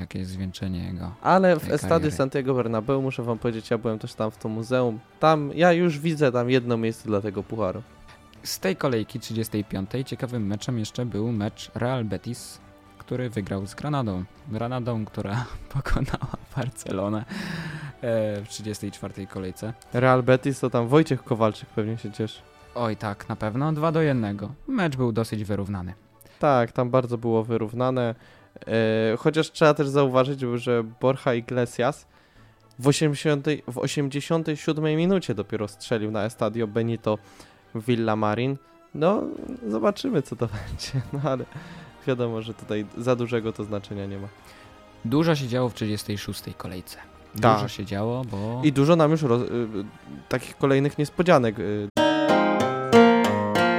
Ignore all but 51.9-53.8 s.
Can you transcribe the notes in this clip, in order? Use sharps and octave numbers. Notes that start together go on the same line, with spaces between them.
D3 D#4
F3 G#3 C4
C3
F3 A#3
G#2
F3 A#3